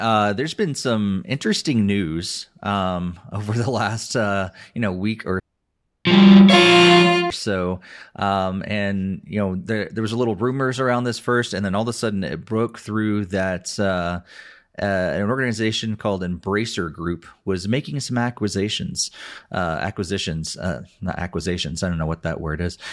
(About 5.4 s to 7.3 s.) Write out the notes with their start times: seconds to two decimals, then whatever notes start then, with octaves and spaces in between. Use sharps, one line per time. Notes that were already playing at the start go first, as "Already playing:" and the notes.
6.07 F3 G3
6.50 F3 F4 C#5